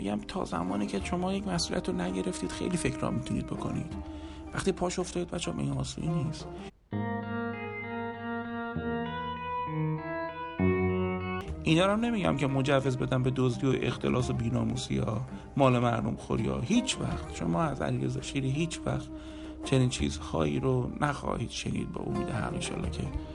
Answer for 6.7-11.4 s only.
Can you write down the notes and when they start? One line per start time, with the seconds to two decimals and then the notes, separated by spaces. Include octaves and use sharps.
6.92 G#2 A#3
7.23 A#3
7.53 G#4
7.84 A#3
8.14 A#3
8.45 A#3
8.75 E2 A#3
9.06 B4
9.36 B4
9.67 D#3
9.98 E4
10.29 B4
10.59 F#2 F#4
10.89 F#3
11.21 F#4